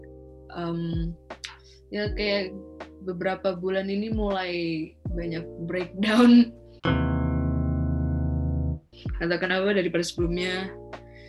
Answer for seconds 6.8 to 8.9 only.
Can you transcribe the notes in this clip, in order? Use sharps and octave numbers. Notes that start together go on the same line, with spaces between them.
D#2 C3 E3